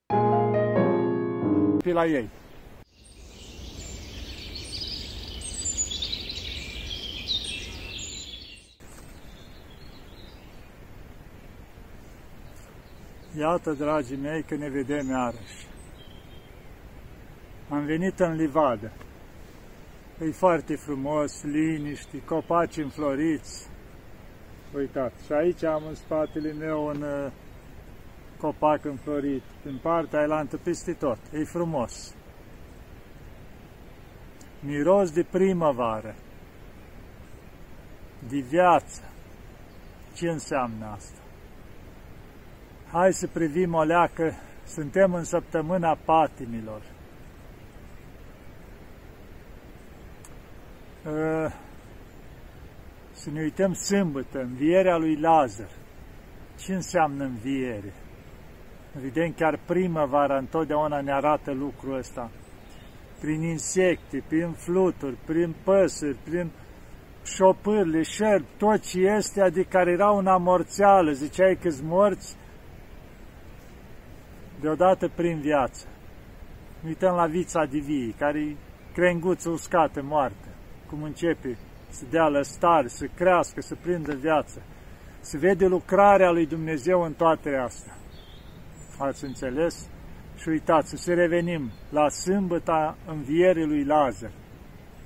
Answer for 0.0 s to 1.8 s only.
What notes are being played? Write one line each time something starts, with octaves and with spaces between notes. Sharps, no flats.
A#2 G#3 G#5
F5
D#5
C3 F3 G#3 C#5
G2 D#3 G#3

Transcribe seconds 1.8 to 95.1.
pe la ei. Iată, dragii mei, că ne vedem iarăși. Am venit în livadă. E foarte frumos, liniști, copaci înfloriți. Uitați, și aici am în spatele meu un uh, copac înflorit. În partea ailantă, peste tot. E frumos. Miros de primăvară. De viață. Ce înseamnă asta? Hai să privim o leacă, suntem în săptămâna patimilor. Ă, să ne uităm sâmbătă, învierea lui Lazar. Ce înseamnă înviere? Evident, chiar primăvara întotdeauna ne arată lucrul ăsta. Prin insecte, prin fluturi, prin păsări, prin șopârle, șerpi, tot ce este, adică care era una morțeală, ziceai că morți, deodată prin viață. Uităm la vița divii, care e crenguță uscată, moarte, cum începe să dea lăstare, să crească, să prindă viață. Se vede lucrarea lui Dumnezeu în toate astea. Ați înțeles? Și uitați, să revenim la sâmbăta învierii lui Lazar.